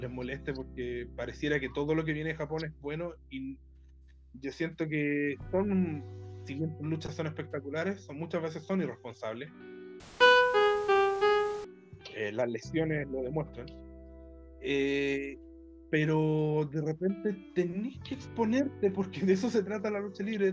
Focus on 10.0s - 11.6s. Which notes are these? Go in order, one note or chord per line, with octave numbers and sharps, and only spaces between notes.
B4
G#4
G4
G#4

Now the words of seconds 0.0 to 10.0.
les moleste, porque pareciera que todo lo que viene de Japón es bueno y yo siento que son, si bien luchas son espectaculares, son muchas veces son irresponsables.